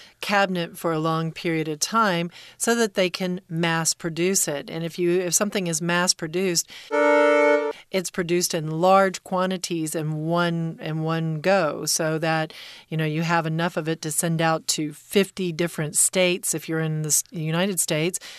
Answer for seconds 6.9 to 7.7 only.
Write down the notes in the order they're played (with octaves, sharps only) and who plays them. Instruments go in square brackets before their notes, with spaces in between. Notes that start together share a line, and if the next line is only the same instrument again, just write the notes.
[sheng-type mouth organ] D4 A4 A#4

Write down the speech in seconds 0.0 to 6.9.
cabinet for a long period of time so that they can mass produce it. And if you if something is mass produced,